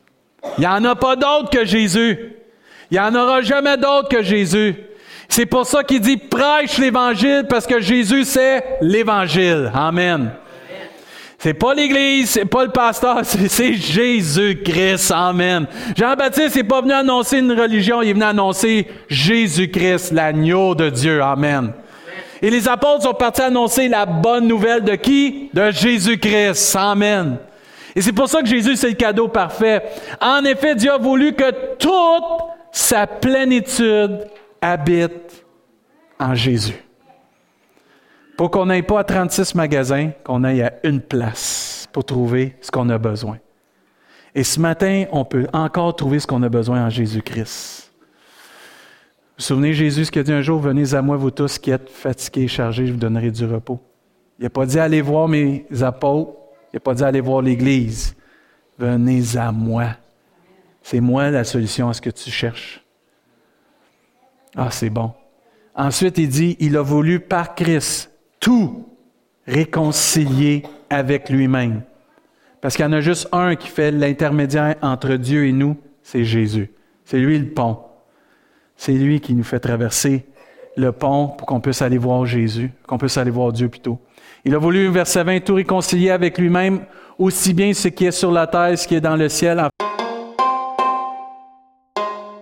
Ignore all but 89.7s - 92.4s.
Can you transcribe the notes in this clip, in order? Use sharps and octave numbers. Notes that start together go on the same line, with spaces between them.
G#3
A#3
C4
C4
G#3